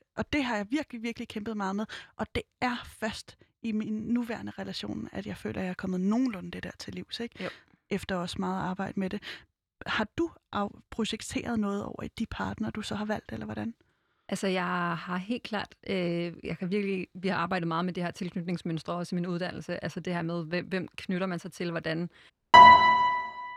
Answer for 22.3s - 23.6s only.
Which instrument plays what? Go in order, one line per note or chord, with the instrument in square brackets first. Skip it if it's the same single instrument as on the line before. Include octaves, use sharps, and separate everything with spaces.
[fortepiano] B5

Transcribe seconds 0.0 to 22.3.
og det har jeg virkelig, virkelig kæmpet meget med. Og det er først i min nuværende relation, at jeg føler, at jeg er kommet nogenlunde det der til livs. Ikke? Jo. Efter også meget arbejde med det. Har du projekteret noget over i de partner, du så har valgt, eller hvordan? Altså, jeg har helt klart, øh, jeg kan virkelig, vi har arbejdet meget med det her tilknytningsmønstre også i min uddannelse. Altså det her med, hvem, hvem knytter man sig til, hvordan